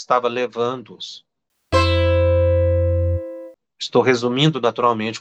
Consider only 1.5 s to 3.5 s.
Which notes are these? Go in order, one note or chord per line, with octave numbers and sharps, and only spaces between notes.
F2 E4 C5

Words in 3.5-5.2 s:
Estou resumindo naturalmente